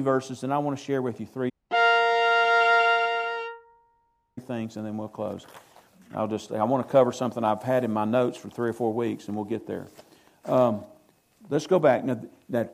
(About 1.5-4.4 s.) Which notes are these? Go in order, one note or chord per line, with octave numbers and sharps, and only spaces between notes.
A#4 F5